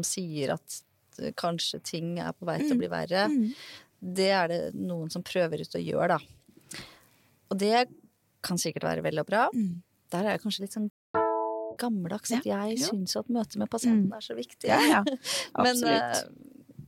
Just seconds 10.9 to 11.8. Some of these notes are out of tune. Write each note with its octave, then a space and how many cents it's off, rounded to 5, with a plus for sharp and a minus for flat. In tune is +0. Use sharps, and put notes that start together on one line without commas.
E4 +0 A4 +0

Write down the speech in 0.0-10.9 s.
sier at eh, kanskje ting er på vei til å bli verre. Det er det noen som prøver ut å gjøre, da. Og det kan sikkert være vel og bra. Der er jeg kanskje litt sånn